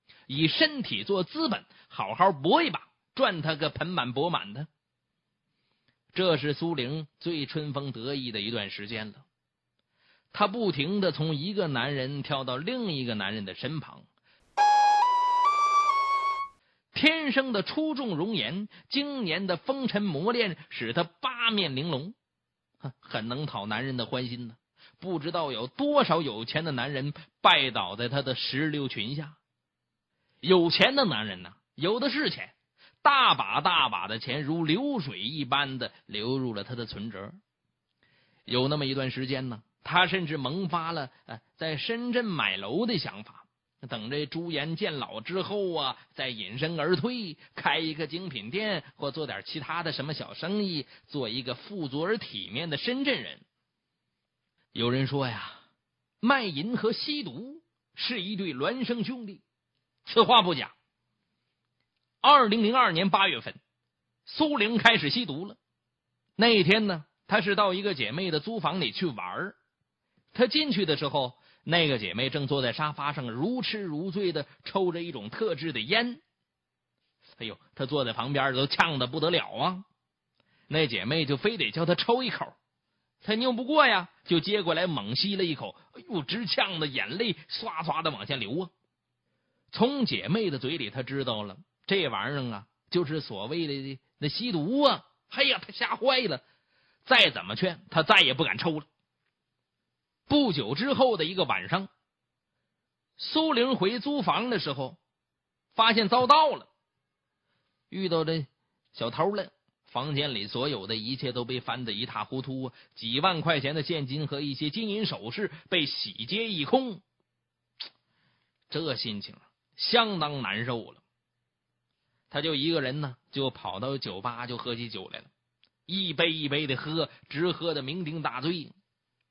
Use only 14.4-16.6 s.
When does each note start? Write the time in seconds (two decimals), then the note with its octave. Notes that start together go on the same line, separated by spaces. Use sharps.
14.58 G#5
15.01 B5
15.44 D6
15.89 C#6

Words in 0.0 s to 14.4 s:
以身体做资本，好好搏一把，赚他个盆满钵满的。这是苏玲最春风得意的一段时间了。她不停的从一个男人跳到另一个男人的身旁，